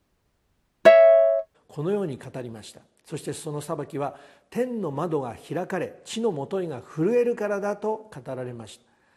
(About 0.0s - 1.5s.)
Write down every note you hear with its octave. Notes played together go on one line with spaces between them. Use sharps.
C#5 E5